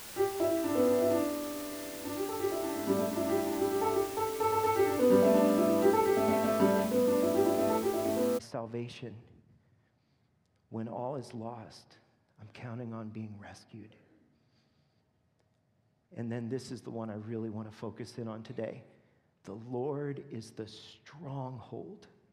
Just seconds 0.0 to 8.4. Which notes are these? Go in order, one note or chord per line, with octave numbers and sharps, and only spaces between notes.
G4
E4
D4
B3
D4
E4
D4
D4
G4
A4
G4
E4
D4
A3
G3
A3
D4
E4
D4
G4
E4
D4
G4
G4
A4
G4
A4
A4
A4
A4
G4
D4
B3
G3
A3
D4
E4
G4
A4
G4
A3
A3
A3
G3
A3
B3
D4
E4
G4
E4
A3
A4
G4
E4
A3
B3